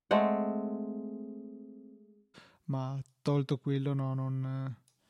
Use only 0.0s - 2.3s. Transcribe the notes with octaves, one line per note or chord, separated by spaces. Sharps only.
G#3 A3 C4 F#5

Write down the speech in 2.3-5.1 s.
ma tolto quello no, non,